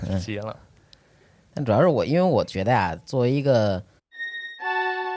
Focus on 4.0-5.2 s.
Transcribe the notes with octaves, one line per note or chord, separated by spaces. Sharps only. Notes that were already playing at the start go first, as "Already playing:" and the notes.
A#6
F#4 A5